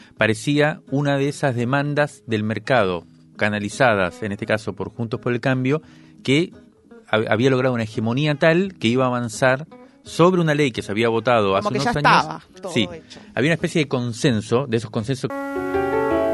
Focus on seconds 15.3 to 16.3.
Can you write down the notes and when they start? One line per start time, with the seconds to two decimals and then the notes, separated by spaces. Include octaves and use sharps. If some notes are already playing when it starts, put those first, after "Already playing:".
Already playing: C#4
15.56 F#4
15.74 G4
15.93 A4
16.11 E4